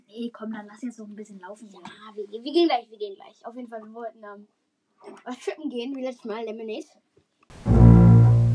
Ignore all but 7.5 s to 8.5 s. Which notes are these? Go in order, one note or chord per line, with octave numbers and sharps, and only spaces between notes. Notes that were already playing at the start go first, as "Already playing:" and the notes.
A#1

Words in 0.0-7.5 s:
nee, komm, dann lass jetzt noch ein bisschen laufen. Ja. Wir, wir gehen gleich, wir gehen gleich. Auf jeden Fall, wir wollten ähm, was trippen gehen, wie letztes Mal, Lemonade.